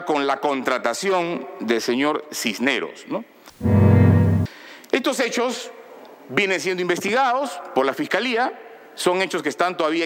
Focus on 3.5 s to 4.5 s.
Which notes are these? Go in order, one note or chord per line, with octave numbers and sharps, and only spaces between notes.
E2 G2 B2 G#3 A#3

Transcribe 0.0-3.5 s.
con la contratación del señor Cisneros.